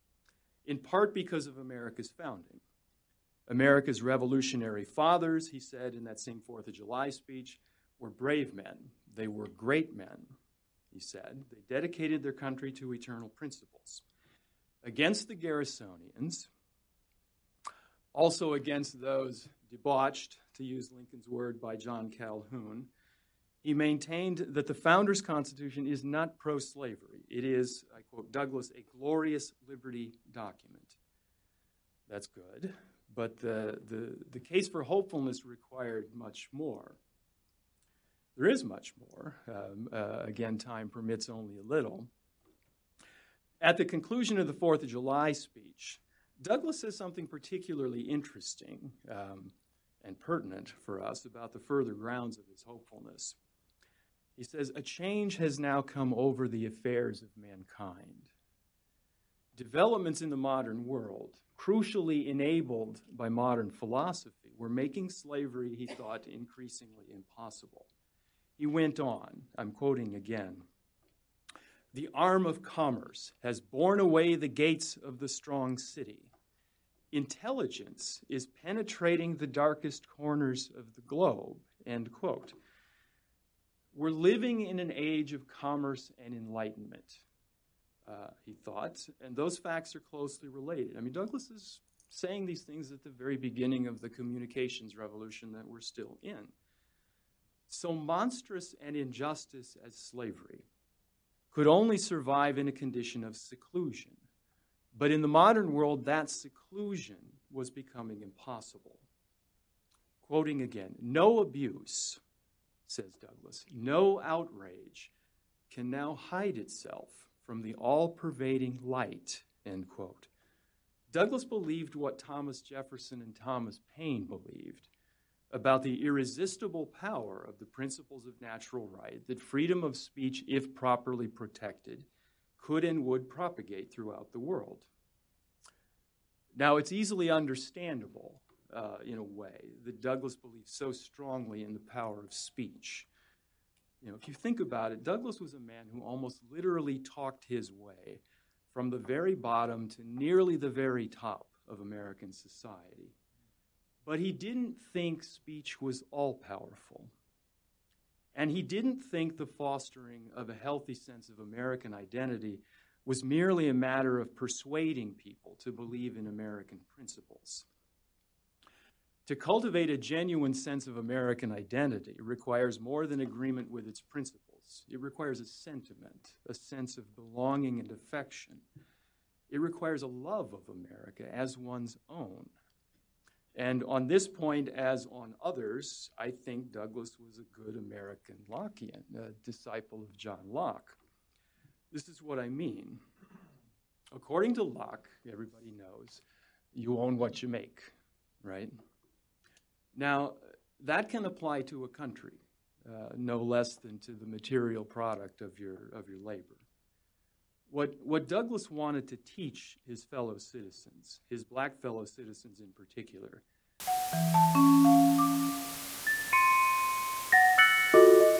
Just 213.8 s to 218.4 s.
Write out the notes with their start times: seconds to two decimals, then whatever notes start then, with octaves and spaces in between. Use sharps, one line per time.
213.87 F#5
214.13 E3
214.34 A5
214.55 C#4
214.85 F5
215.18 D6
216.07 A6
216.33 C6 C#7 D#7
217.32 F#5 A6 A#6
217.58 E6 F#6 A6 A#6 C#7 F#7
217.94 F4 F#4 A4 D#5 D6
218.20 D#5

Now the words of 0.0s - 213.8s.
in part because of America's founding. America's revolutionary fathers, he said in that same Fourth of July speech, were brave men. They were great men he said. They dedicated their country to eternal principles. Against the Garrisonians, also against those debauched, to use Lincoln's word, by John Calhoun, he maintained that the Founders' Constitution is not pro slavery. It is, I quote Douglass, a glorious liberty document. That's good, but the, the, the case for hopefulness required much more. There is much more. Um, uh, again, time permits only a little. At the conclusion of the Fourth of July speech, Douglass says something particularly interesting um, and pertinent for us about the further grounds of his hopefulness. He says, A change has now come over the affairs of mankind. developments in the modern world, crucially enabled by modern philosophy, were making slavery, he thought, increasingly impossible. He went on, I'm quoting again The arm of commerce has borne away the gates of the strong city. Intelligence is penetrating the darkest corners of the globe. End quote. We're living in an age of commerce and enlightenment, uh, he thought, and those facts are closely related. I mean, Douglass is saying these things at the very beginning of the communications revolution that we're still in. So monstrous an injustice as slavery could only survive in a condition of seclusion. But in the modern world, that seclusion was becoming impossible. Quoting again, no abuse says Douglass, no outrage can now hide itself from the all pervading light, end quote. Douglass believed what Thomas Jefferson and Thomas Paine believed about the irresistible power of the principles of natural right, that freedom of speech, if properly protected, could and would propagate throughout the world. Now, it's easily understandable uh, in a way, that Douglass believed so strongly in the power of speech. You know, if you think about it, Douglass was a man who almost literally talked his way from the very bottom to nearly the very top of American society. But he didn't think speech was all powerful. And he didn't think the fostering of a healthy sense of American identity was merely a matter of persuading people to believe in American principles. To cultivate a genuine sense of American identity requires more than agreement with its principles. It requires a sentiment, a sense of belonging and affection. It requires a love of America as one's own. And on this point, as on others, I think Douglass was a good American Lockean, a disciple of John Locke. This is what I mean. According to Locke, everybody knows, you own what you make, right? Now, that can apply to a country, uh, no less than to the material product of your, of your labor. What, what Douglass wanted to teach his fellow citizens, his black fellow citizens in particular,